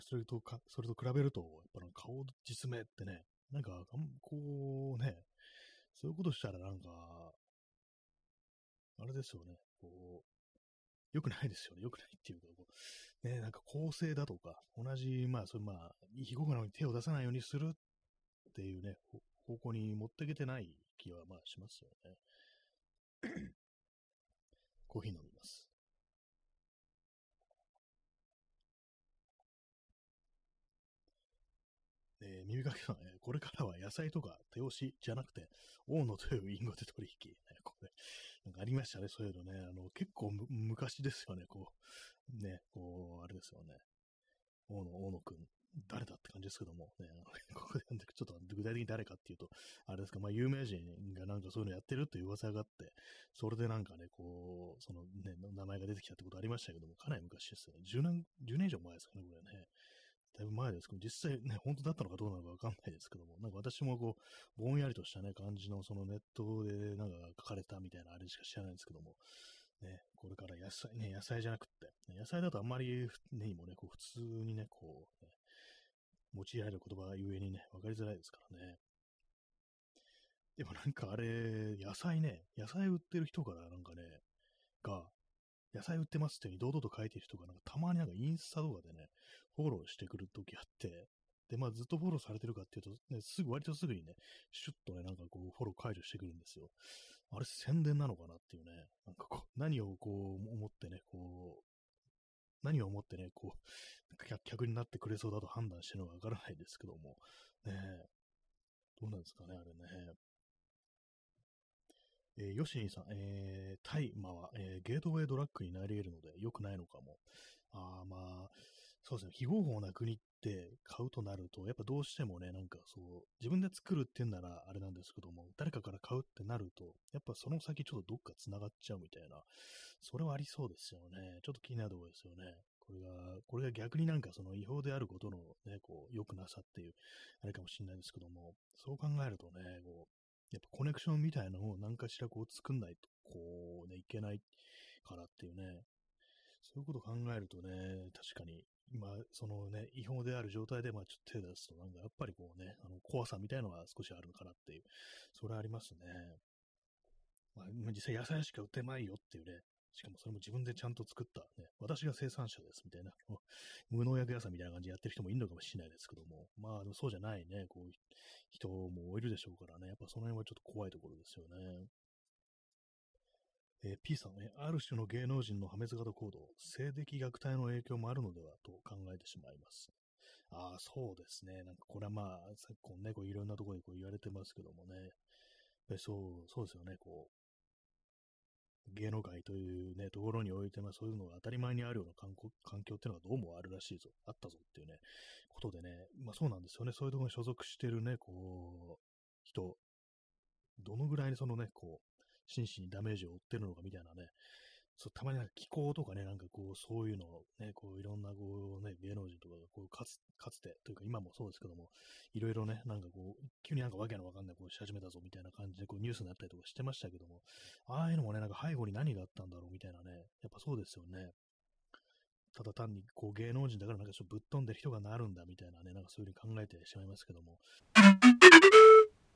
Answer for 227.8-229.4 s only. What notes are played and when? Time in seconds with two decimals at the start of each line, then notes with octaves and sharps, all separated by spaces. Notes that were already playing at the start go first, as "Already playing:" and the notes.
227.96 A3
228.02 G3
228.23 B3
228.42 F#4
228.52 E4
228.62 G4
228.72 A4